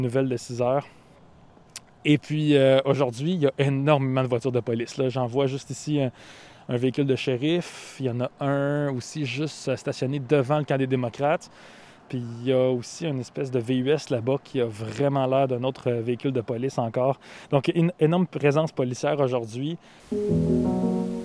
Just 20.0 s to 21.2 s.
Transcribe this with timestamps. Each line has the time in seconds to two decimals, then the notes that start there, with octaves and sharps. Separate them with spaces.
20.11 G#3
20.29 E2
20.47 B2
20.65 F#3
20.82 A#3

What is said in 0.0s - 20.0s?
nouvelles de 6 heures. Et puis euh, aujourd'hui, il y a énormément de voitures de police. J'en vois juste ici un, véhicule de shérif. Il y en a un aussi juste stationné devant le camp des démocrates. Puis il y a aussi une espèce de VUS là-bas qui a vraiment l'air d'un autre euh, véhicule de police encore. Donc une énorme présence policière aujourd'hui.